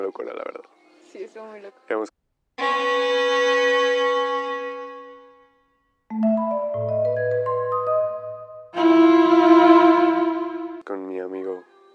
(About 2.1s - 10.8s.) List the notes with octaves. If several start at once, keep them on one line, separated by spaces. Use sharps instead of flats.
C#4 B4
A3
E5
B5
D5
A2
D#5
B4
G#6
B4
C6
D#6
D#5
E4 F4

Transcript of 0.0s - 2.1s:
locura, la verdad. Sí, estuvo muy loco. Íbamos